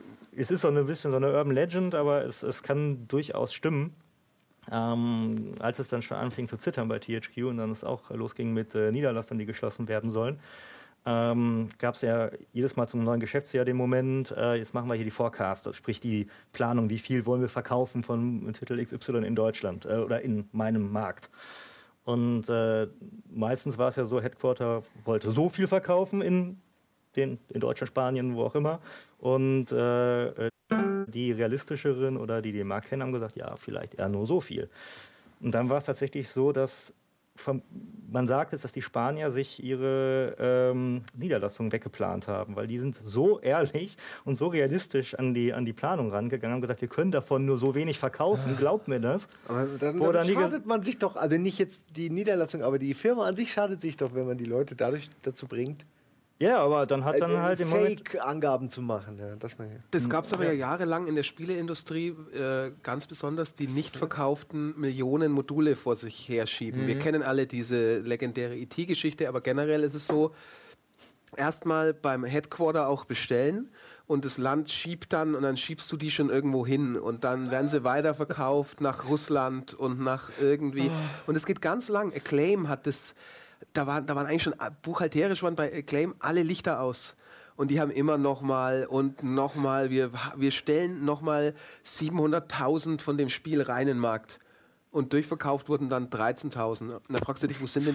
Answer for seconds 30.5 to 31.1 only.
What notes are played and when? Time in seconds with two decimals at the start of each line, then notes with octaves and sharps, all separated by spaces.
30.71 A3
30.78 G3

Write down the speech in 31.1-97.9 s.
die realistischeren oder die, die den Markt kennen, haben gesagt, ja, vielleicht eher nur so viel. Und dann war es tatsächlich so, dass man sagt es, dass die Spanier sich ihre ähm, Niederlassungen weggeplant haben, weil die sind so ehrlich und so realistisch an die, an die Planung rangegangen und gesagt, wir können davon nur so wenig verkaufen, ah. glaubt mir das. Aber dann, dann schadet man sich doch, also nicht jetzt die Niederlassung, aber die Firma an sich schadet sich doch, wenn man die Leute dadurch dazu bringt, ja, aber dann hat dann äh, halt im Fake-Angaben zu machen. Ja, das das gab es aber ja jahrelang in der Spieleindustrie, äh, ganz besonders die nicht verkauften Millionen Module vor sich herschieben. Mhm. Wir kennen alle diese legendäre IT-Geschichte, aber generell ist es so, erstmal beim Headquarter auch bestellen und das Land schiebt dann und dann schiebst du die schon irgendwo hin und dann werden sie weiterverkauft nach Russland und nach irgendwie. Oh. Und es geht ganz lang. Acclaim hat das da waren, da waren eigentlich schon äh, buchhalterisch waren bei Acclaim alle Lichter aus. Und die haben immer noch mal und noch mal, wir, wir stellen noch mal 700.000 von dem Spiel rein in den Markt. Und durchverkauft wurden dann 13.000. Und dann fragst du dich, wo sind denn